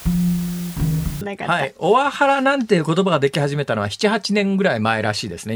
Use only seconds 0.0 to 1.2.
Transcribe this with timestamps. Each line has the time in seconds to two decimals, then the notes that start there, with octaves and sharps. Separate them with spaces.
0.05 F3
0.76 C#2 D#3
1.05 D3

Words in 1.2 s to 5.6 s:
はい。おわはらなんていう言葉ができ始めたのは7、8年ぐらい前らしいですね。